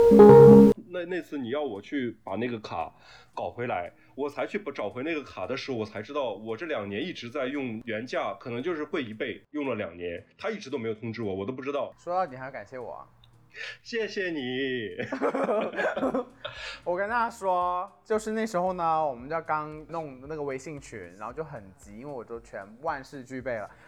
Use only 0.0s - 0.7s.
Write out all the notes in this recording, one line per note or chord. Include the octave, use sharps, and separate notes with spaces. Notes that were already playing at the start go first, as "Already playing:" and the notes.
Already playing: A#4
G#3 C#4
G#4
C#3 A#4
G#3 C#4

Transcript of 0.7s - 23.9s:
那那次你要我去把那个卡搞回来，我才去找回那个卡的时候，我才知道我这两年一直在用原价，可能就是贵一倍，用了两年，他一直都没有通知我，我都不知道。说到底还要感谢我啊。谢谢你，我跟大家说，就是那时候呢，我们就刚弄那个微信群，然后就很急，因为我都全万事俱备了，